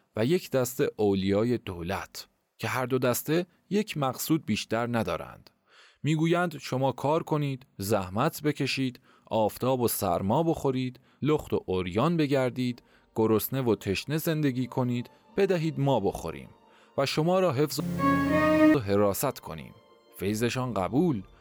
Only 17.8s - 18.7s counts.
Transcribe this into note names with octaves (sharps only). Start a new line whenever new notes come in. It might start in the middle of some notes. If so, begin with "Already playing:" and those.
Already playing: F2 C#3 F3
C#4 C#5
D#4 D#5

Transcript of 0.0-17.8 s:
و یک دسته اولیای دولت که هر دو دسته یک مقصود بیشتر ندارند. می‌گویند شما کار کنید، زحمت بکشید، آفتاب و سرما بخورید، لخت و اوریان بگردید، گرسنه و تشنه زندگی کنید، بدهید ما بخوریم و شما را حفظ